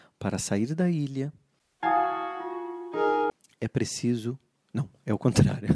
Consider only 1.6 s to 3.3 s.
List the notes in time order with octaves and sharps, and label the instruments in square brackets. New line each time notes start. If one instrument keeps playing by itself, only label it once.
[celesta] E4 F#5 D#6 [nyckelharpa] F#4 [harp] F5 G#5 A5
[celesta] F4
[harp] D#4 [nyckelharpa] G#4 A#4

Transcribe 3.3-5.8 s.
é preciso. Não, é o contrário.